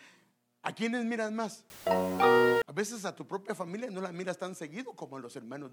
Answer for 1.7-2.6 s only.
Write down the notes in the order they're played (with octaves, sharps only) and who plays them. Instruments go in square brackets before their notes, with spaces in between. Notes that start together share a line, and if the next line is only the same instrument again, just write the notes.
[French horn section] F#2 [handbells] E5 A#5
[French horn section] B2 [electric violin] A#4 [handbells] G5 D6 D#6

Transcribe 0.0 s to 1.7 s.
¿A quiénes miras más?